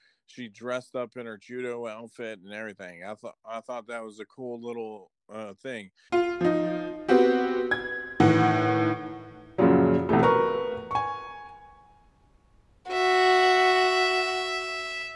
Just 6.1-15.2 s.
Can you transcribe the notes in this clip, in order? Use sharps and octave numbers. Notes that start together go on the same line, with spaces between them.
F4
F3 D#4
B3 C4 F#4 G4
G#6
A2 D#3 E3 F#5
F#2 A#2 C#3 F3 F#3
B1 C3 E3 A3
A#4 B4 A#5 C#6
G#5 C#6
F#4 E5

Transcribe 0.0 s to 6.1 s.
she dressed up in her judo outfit and everything. I thought I thought that was a cool little uh, thing.